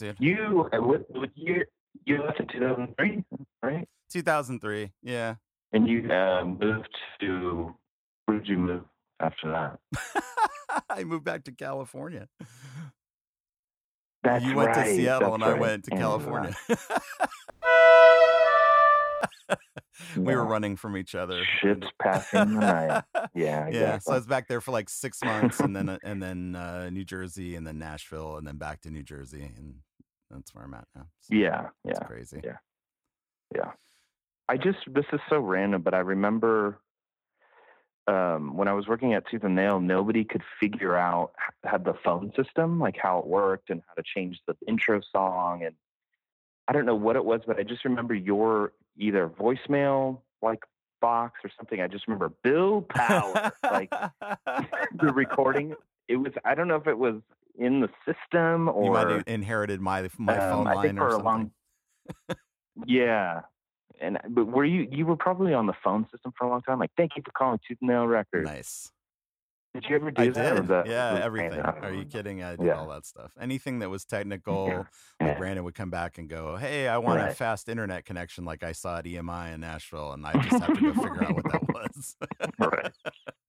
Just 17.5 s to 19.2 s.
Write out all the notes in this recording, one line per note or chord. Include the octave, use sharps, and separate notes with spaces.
B4 E5
D5